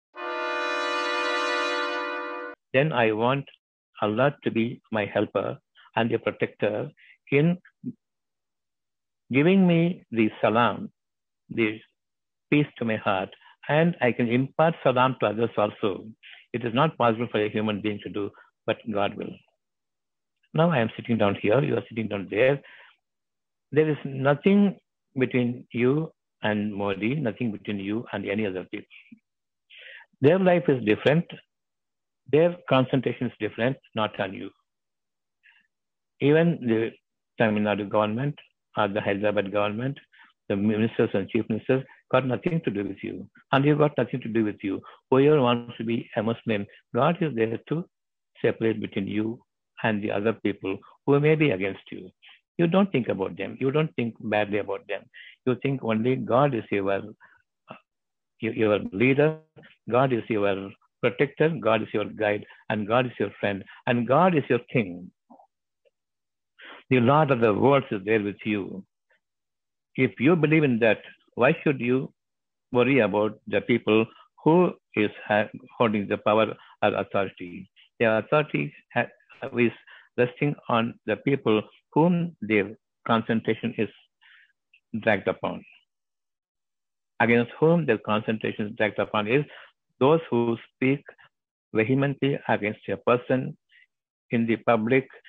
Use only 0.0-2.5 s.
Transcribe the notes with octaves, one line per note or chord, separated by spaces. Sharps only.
D4 D#4 F4 B4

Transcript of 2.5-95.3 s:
Then I want Allah to be my helper and a protector in giving me the salam, the peace to my heart, and I can impart salam to others also. It is not possible for a human being to do, but God will. Now I am sitting down here, you are sitting down there. There is nothing between you and Modi, nothing between you and any other people. Their life is different, their concentration is different, not on you. Even the Tamil Nadu government or the Hyderabad government, the ministers and chief ministers got nothing to do with you. And you got nothing to do with you. Whoever wants to be a Muslim, God is there to separate between you and the other people who may be against you. You don't think about them. You don't think badly about them. You think only God is your, uh, your leader, God is your protector, God is your guide, and God is your friend, and God is your king. The Lord of the world is there with you. If you believe in that, why should you worry about the people who is holding the power or authority? The authority is resting on the people whom their concentration is dragged upon. Against whom their concentration is dragged upon is those who speak vehemently against a person in the public,